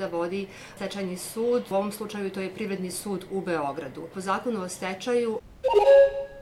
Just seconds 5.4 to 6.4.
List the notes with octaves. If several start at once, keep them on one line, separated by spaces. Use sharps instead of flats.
C5
A#5
G#4
G#5
C#5